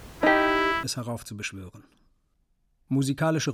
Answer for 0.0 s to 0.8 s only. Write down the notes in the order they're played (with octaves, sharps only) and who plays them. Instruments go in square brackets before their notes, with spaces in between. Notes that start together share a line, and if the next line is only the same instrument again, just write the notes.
[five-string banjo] D#4 G4 [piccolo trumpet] E4